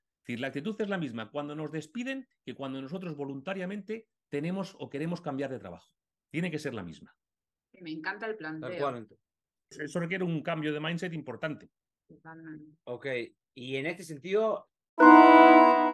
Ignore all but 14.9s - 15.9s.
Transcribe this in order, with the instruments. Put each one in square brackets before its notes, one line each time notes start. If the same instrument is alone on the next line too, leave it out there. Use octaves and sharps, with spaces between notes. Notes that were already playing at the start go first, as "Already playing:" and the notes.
[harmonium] B3 A#5 [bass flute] D#4 [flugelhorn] E4 [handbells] B4 C6